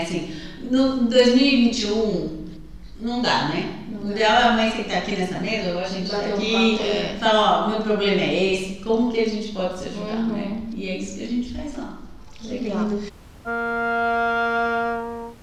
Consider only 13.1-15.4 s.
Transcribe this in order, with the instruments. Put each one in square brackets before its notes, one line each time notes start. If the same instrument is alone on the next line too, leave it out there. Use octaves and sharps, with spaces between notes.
[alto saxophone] A#3 [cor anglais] F5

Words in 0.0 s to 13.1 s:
Assim, no 2021, não dá, né? Ideal é a mãe sentar aqui nessa mesa, ou a gente tá um aqui, papo, é. falar, ó, meu problema é esse, como que a gente pode se ajudar, Uhum. né? E é isso que a gente faz lá. Legal.